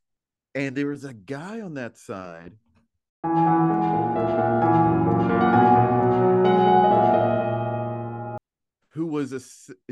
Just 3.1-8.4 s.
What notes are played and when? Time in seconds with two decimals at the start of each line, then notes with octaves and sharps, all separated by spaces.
3.24 E3 G#5
3.37 G#5
3.46 E3 F#5
3.70 G#3
3.93 A#2
4.16 A#2 E5
4.38 A#2 F#5
4.62 E3 G#5
4.85 F#2
5.06 A#2
5.29 A#2
5.41 F#5
5.53 B2 G#5
5.75 B2
5.99 F#3
6.21 F#3
6.44 G#3 F#5
6.67 G#3 F#5
6.84 D#5
6.91 A#2 E5
7.13 A#2 D#5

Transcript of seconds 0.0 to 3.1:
And there was a guy on that side